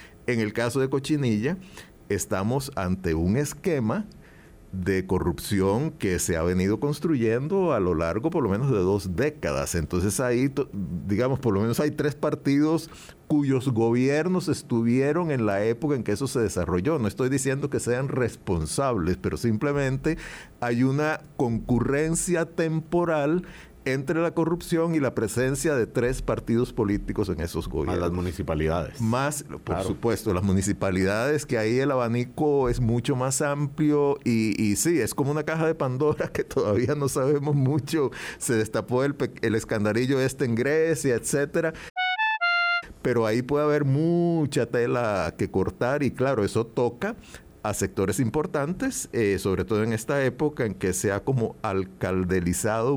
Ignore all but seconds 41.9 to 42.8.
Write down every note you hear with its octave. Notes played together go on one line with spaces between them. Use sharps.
F#5
A5
F5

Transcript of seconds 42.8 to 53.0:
pero ahí puede haber mucha tela que cortar y claro, eso toca a sectores importantes, eh, sobre todo en esta época en que se ha como alcaldelizado